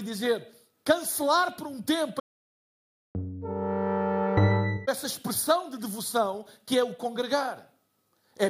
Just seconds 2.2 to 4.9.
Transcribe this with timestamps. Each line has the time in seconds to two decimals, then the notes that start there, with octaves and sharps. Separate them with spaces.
3.15 F#2
3.43 G3 A4 A#4
4.37 G#2 B6